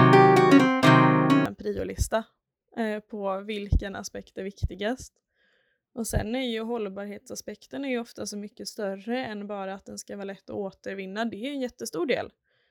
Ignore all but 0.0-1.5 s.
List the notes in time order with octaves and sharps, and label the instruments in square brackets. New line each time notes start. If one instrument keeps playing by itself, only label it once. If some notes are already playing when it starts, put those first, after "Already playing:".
Already playing: [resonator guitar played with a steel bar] C3 D#3 F#3
G4
F#4
C#4
C4
C3 D#3 F#3 C4
C#4